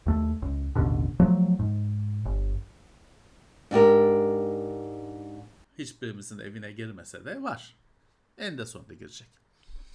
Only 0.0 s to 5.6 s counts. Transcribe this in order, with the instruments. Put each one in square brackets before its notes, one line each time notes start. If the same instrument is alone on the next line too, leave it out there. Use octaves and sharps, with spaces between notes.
[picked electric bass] D#2 A3
C#2
A1 D#2 B2 D3
F3 F#3 A3
G#2
G1
[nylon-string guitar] G#2 D4 G4 A#4